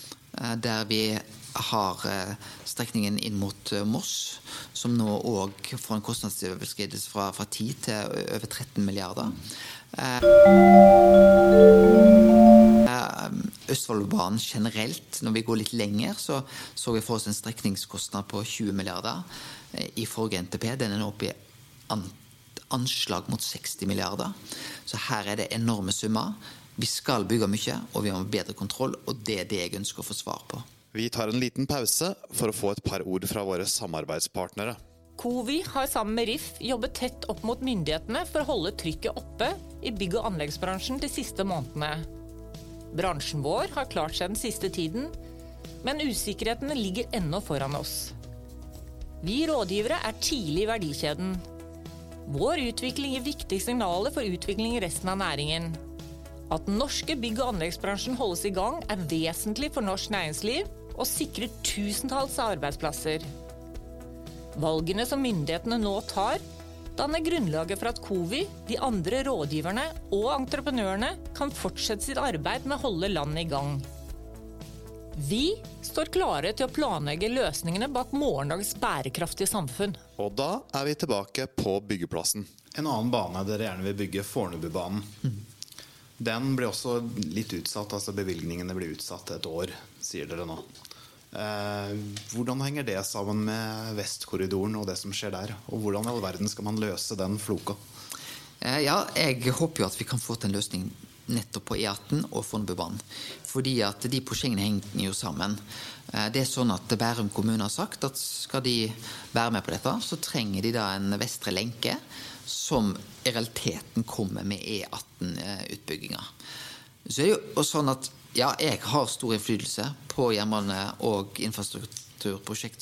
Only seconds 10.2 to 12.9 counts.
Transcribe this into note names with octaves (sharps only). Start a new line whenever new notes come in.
F4 D5
G3
F5
F4
D5
G3
F4
G3
A4
F4 C5
A3
D5
F4
D5
A3 F5
D5
F4
F5
D5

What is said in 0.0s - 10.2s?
eh, der vi har eh, strekningen inn mot Moss, som nå òg får en kostnadsoverskridelse fra, fra 10 til over 13 milliarder.